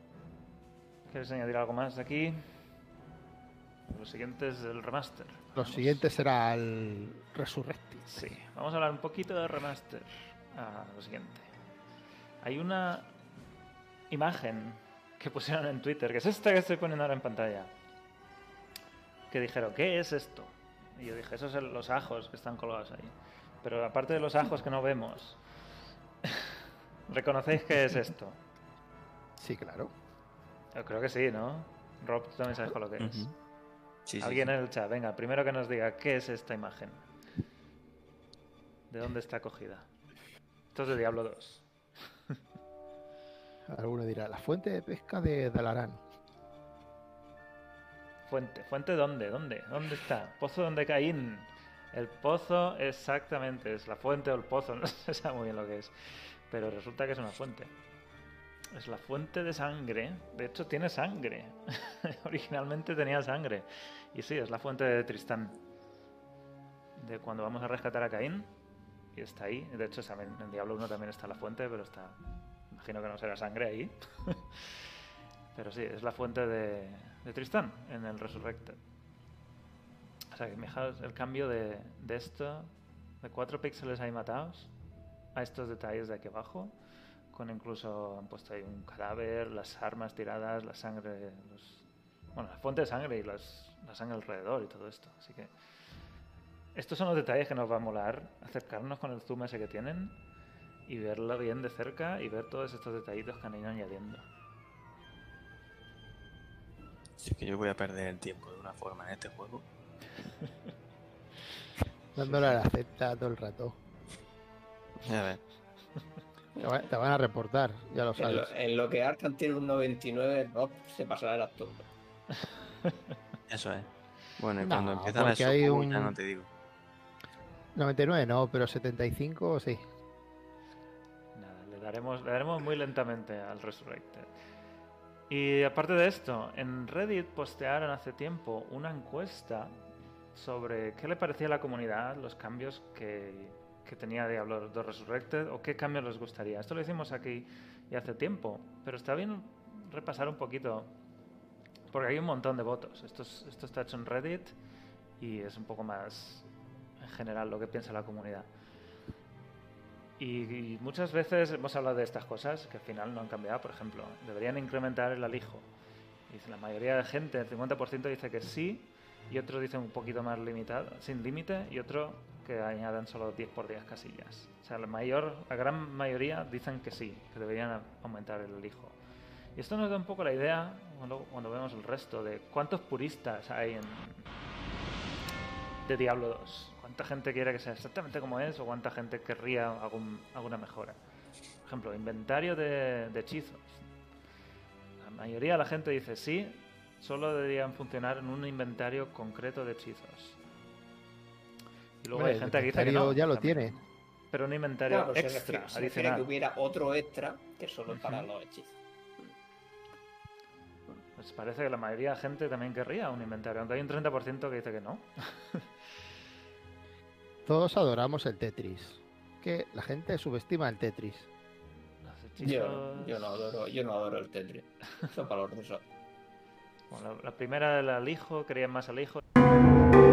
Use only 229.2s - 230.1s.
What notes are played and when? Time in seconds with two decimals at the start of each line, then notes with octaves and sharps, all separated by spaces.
229.36 C#2 B3
229.50 C#2
229.64 F#1
229.79 F#1
229.92 B3 G4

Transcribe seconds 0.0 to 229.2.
¿Quieres añadir algo más aquí? Lo siguiente es el remaster. Lo Vamos. siguiente será el Resurrected. Sí, vamos a hablar un poquito de remaster. Ah, lo siguiente. Hay una imagen que pusieron en Twitter, que es esta que estoy poniendo ahora en pantalla. Que dijeron, ¿qué es esto? Y yo dije, esos son los ajos que están colgados ahí. Pero aparte de los ajos que no vemos, ¿reconocéis qué es esto? Sí, claro. Yo creo que sí, ¿no? Rob, tú también sabes con lo que es. Sí, Alguien sí. en el chat, venga, primero que nos diga qué es esta imagen. ¿De dónde está cogida? Esto es de Diablo 2. Alguno dirá, la fuente de pesca de Dalarán. Fuente. ¿Fuente dónde? ¿Dónde? ¿Dónde está? Pozo donde Caín. El pozo, exactamente, es la fuente o el pozo, no se sabe muy bien lo que es. Pero resulta que es una fuente. Es la fuente de sangre. De hecho, tiene sangre. Originalmente tenía sangre. Y sí, es la fuente de Tristán. De cuando vamos a rescatar a Caín. Y está ahí. De hecho, en Diablo 1 también está la fuente, pero está. Imagino que no será sangre ahí. pero sí, es la fuente de, de Tristán en el Resurrected. O sea, que fijaos el cambio de, de esto, de 4 píxeles ahí matados, a estos detalles de aquí abajo, con incluso han puesto ahí un cadáver, las armas tiradas, la sangre, bueno, la fuente de sangre y las- la sangre alrededor y todo esto. Así que estos son los detalles que nos va a molar, acercarnos con el zoom ese que tienen y verlo bien de cerca y ver todos estos detallitos que han ido añadiendo. Sí, que yo voy a perder el tiempo de una forma en este juego. Dándole a la acepta todo el rato. A ver. Te va- te van a reportar, ya lo En lo, sabes. en lo que Arkham tiene un 99, Rob se pasará el acto. Eso es. Bueno, y No, cuando empiezan porque a hay ya un- no te digo. 99 no, pero 75 sí. Nada, le daremos, le daremos muy lentamente al Resurrected. Y aparte de esto, en Reddit postearon hace tiempo una encuesta sobre qué le parecía a la comunidad los cambios que, que tenía Diablo 2 Resurrected o qué cambios les gustaría. Esto lo hicimos aquí ya hace tiempo, pero está bien repasar un poquito, porque hay un montón de votos. Esto, es- esto está hecho en Reddit y es un poco más en general lo que piensa la comunidad. Y, muchas veces hemos hablado de estas cosas que al final no han cambiado. Por ejemplo, deberían incrementar el alijo. Dice, la mayoría de gente, el 50% dice que sí, y otro dice un poquito más limitado, sin límite, y otro que añadan solo 10 por 10 casillas. O sea, la mayor, la gran mayoría dicen que sí, que deberían aumentar el alijo. Y esto nos da un poco la idea, cuando, cuando vemos el resto, de cuántos puristas hay en, de Diablo 2. ¿Cuánta gente quiere que sea exactamente como es o cuánta gente querría algún- alguna mejora? Por ejemplo, inventario de, de hechizos. La mayoría de la gente dice sí, solo deberían funcionar en un inventario concreto de hechizos. Y luego hay el gente que dice que inventario no. ya lo también. tiene. Pero un inventario Claro, se extra, refiere, se refiere a adicional. que hubiera otro extra que solo para Ujú. los hechizos. Pues parece que la mayoría de la gente también querría un inventario, aunque hay un 30% que dice que no. Todos adoramos el Tetris. Que la gente subestima el Tetris. Yo, no adoro, yo no adoro el Tetris. Eso para los rusos. Bueno, la, la primera del alijo, querían más alijo.